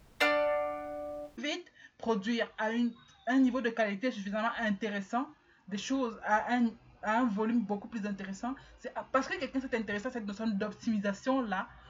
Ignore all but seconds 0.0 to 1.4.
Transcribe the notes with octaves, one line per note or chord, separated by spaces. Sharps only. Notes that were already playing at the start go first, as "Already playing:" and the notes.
D4 D5 F#5 F6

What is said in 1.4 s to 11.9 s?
vite, produire à une un niveau de qualité suffisamment intéressant, des choses à un, à un volume beaucoup plus intéressant. C'est parce que quelqu'un s'est intéressé à cette notion d'optimisation-là